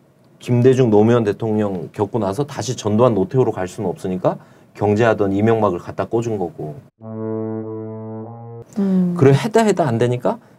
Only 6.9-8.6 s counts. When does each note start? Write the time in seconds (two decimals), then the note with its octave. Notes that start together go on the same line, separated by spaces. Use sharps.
7.01 A2
7.62 A2
8.24 A#2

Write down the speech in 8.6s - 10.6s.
음. 그래 해다 해다 안 되니까